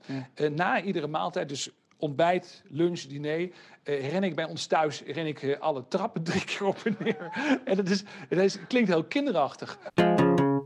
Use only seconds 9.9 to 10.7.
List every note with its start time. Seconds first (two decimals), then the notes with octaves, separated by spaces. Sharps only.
9.98 F3 G#3
10.18 C#3 F3
10.38 C#3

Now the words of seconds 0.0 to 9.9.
Ja. Uh, na iedere maaltijd, dus ontbijt, lunch, diner, uh, ren ik bij ons thuis, ren ik uh, alle trappen drie keer op en neer. en dat, is, dat is, klinkt heel kinderachtig.